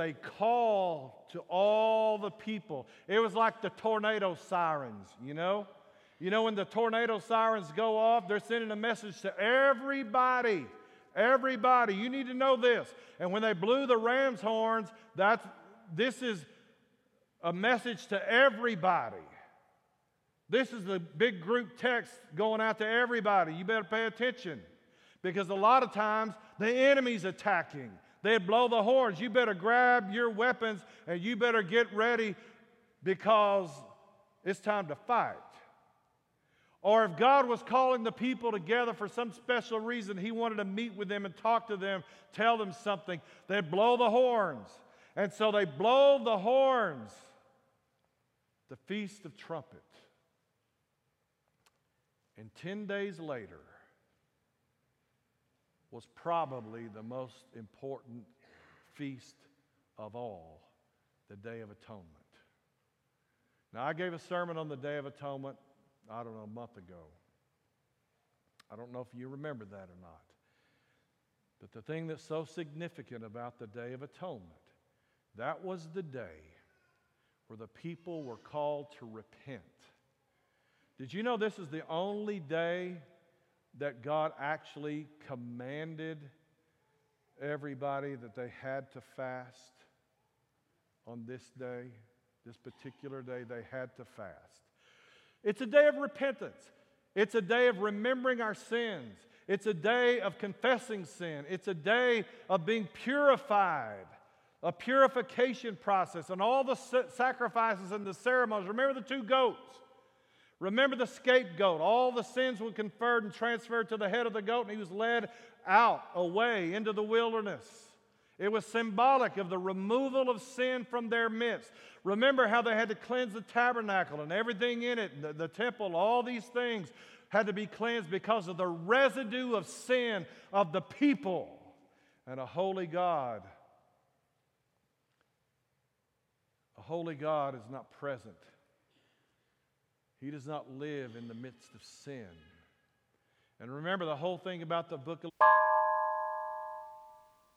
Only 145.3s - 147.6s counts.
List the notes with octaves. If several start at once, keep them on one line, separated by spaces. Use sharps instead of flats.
D#5 A5 B5 C6 D6 G#6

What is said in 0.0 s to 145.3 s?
a call to all the people. It was like the tornado sirens, you know? You know, when the tornado sirens go off, they're sending a message to everybody. Everybody, you need to know this. And when they blew the ram's horns, that's this is a message to everybody. This is the big group text going out to everybody. You better pay attention because a lot of times the enemy's attacking. They blow the horns. You better grab your weapons and you better get ready because it's time to fight. Or if God was calling the people together for some special reason, He wanted to meet with them and talk to them, tell them something, they'd blow the horns. And so they blow the horns, the Feast of Trumpets. And 10 days later was probably the most important feast of all, the Day of Atonement. Now, I gave a sermon on the Day of Atonement, I don't know, a month ago. I don't know if you remember that or not. But the thing that's so significant about the Day of Atonement that was the day where the people were called to repent. Did you know this is the only day that God actually commanded everybody that they had to fast on this day? This particular day, they had to fast. It's a day of repentance. It's a day of remembering our sins. It's a day of confessing sin. It's a day of being purified a purification process, and all the sacrifices and the ceremonies. Remember the two goats. Remember the scapegoat. All the sins were conferred and transferred to the head of the goat, and he was led out, away into the wilderness. It was symbolic of the removal of sin from their midst. Remember how they had to cleanse the tabernacle and everything in it, the, the, temple, all these things had to be cleansed because of the residue of sin of the people. And a holy God, a holy God is not present. He does not live in the midst of sin. And remember, the whole thing about the book of